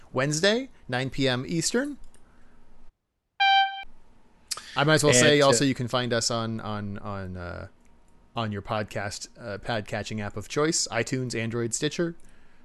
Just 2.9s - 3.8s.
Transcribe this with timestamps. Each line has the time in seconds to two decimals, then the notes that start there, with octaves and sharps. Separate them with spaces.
3.41 G5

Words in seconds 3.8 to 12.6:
I might as well say And, uh, also you can find us on on on uh, on your podcast uh, pad catching app of choice, iTunes, Android, Stitcher.